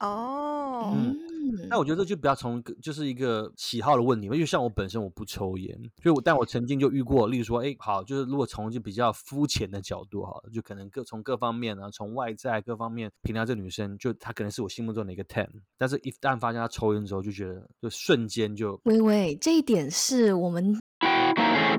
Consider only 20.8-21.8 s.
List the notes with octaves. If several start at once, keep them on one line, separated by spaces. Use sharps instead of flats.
E4 F#4 G5
F#3 A#3 C4 D#4 E4
E3 A3 C4 C#4 G#4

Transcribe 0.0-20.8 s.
哦，嗯，那我觉得这就比较从就是一个喜好的问题，因为像我本身我不抽烟，所以我但我曾经就遇过，例如说，哎，好，就是如果从就比较肤浅的角度哈，就可能各从各方面啊，从外在各方面评价这女生，就她可能是我心目中的一个 ten，但是一旦发现她抽烟之后，就觉得就瞬间就微微这一点是我们